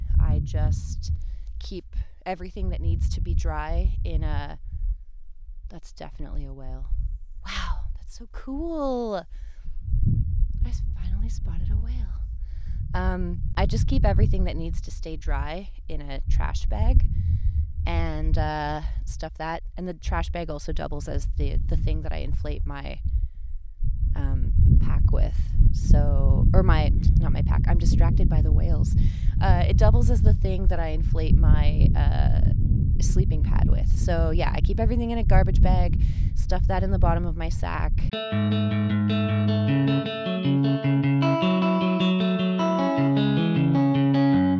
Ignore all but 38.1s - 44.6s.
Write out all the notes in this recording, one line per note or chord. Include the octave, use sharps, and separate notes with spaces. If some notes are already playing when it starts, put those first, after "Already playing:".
A3
G#2
A3
G#2
G#2
A3
G#2
A3
C#3
A3
A3
F#3
C#3
A3
C#3
C#3
E4
F#3
E4
F#3
F#3
A3
F#3
E4
C#4
C#3
G#3
E3
C#3
C#4
C#3
C#4
F#2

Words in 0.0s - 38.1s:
I just keep everything that needs to be dry in a. That's definitely a whale. Wow, that's so cool. I finally spotted a whale. Um, I just keep everything that needs to stay dry in a trash bag and uh, stuff that. And the trash bag also doubles as the the thing that I inflate my pack with. So, or my, not my pack, I'm distracted by the whales. Uh, it doubles as the thing that I inflate my uh, sleeping pad with. So, yeah, I keep everything in a garbage bag, stuff that in the bottom of my sack,